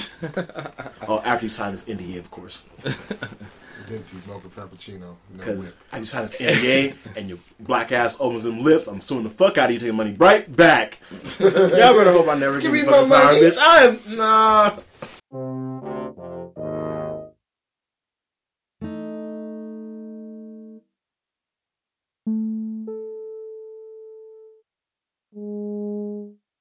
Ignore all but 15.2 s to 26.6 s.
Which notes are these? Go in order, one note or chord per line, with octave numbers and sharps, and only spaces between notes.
C3 C4
D2 C3
F2 C3
G#1 D#2 D#5
A3 D#4
A3
A4
G#3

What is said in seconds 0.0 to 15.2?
oh, after you sign this NDA, of course, Venti mocha frappuccino. No whip. I just signed this NDA, and your black ass opens them lips. I'm suing the fuck out of you, taking money right back. Y'all better hope I never Give give, me you fucking my money. bitch. I am nah.